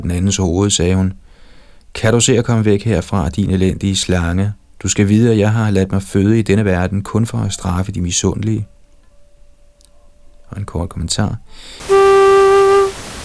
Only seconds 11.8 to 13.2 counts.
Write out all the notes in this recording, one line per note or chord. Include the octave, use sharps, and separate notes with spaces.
G4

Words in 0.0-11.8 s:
den andens hoved, sagde hun, Kan du se at komme væk herfra, din elendige slange? Du skal vide, at jeg har ladt mig føde i denne verden kun for at straffe de misundelige. Og en kort kommentar.